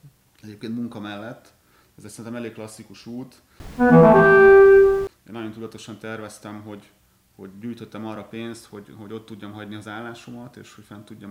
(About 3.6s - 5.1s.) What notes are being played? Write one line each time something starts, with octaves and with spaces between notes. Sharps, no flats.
B3
E3
A3
G4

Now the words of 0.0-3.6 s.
egyébként munka mellett, ez egy szerintem elég klasszikus út,